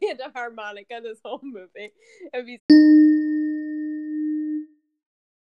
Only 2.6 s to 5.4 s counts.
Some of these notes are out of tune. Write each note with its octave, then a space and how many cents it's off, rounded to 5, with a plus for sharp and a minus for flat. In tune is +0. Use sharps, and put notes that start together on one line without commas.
D#4 -35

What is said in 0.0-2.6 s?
he had a harmonica this whole movie? It'd be